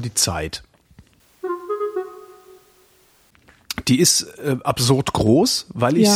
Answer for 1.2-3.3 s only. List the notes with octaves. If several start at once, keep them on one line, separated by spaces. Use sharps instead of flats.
F#4
F4
G#4
G#4
F#4